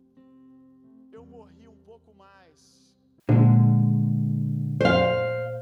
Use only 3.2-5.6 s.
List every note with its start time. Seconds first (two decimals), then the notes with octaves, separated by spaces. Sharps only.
3.29 A#2 D3 G#3
4.81 C5 F5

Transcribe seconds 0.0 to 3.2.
eu morri um pouco mais.